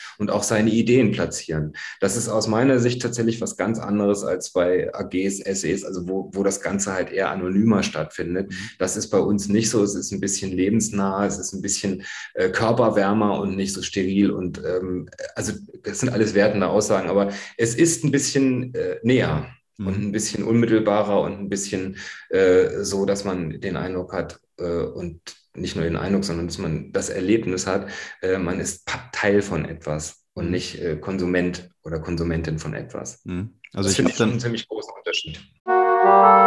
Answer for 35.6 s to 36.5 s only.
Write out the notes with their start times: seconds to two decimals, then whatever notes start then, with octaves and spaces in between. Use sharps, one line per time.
35.68 A#3 F#4
35.86 F#4
35.98 F#4
36.04 G3 G4
36.22 A4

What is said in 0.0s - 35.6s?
und auch seine Ideen platzieren. Das ist aus meiner Sicht tatsächlich was ganz anderes als bei AGs, SEs, also wo, wo das Ganze halt eher anonymer stattfindet. Mhm. Das ist bei uns nicht so. Es ist ein bisschen lebensnah, es ist ein bisschen äh, körperwärmer wärmer und nicht so steril. Und ähm, also das sind alles wertende Aussagen, aber es ist ein bisschen äh, näher mhm. und ein bisschen unmittelbarer und ein bisschen äh, so, dass man den Eindruck hat äh, und nicht nur den Eindruck, sondern dass man das Erlebnis hat, äh, man ist Teil von etwas und mhm. nicht äh, Konsument oder Konsumentin von etwas. Mhm. Also das finde ich einen ziemlich großen Unterschied.